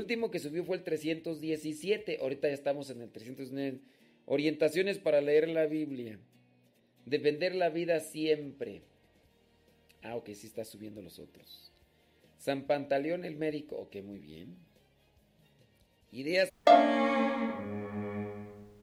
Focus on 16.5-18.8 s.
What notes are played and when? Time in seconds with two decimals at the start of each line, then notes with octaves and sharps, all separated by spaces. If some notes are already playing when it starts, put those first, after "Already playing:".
16.67 A#3 C#4 D4 E5 F5
17.54 G#2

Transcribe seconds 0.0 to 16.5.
último que subió fue el 317, ahorita ya estamos en el 309. Orientaciones para leer la Biblia. Defender la vida siempre. Ah, ok, sí está subiendo los otros. San Pantaleón el médico. Ok, muy bien. Ideas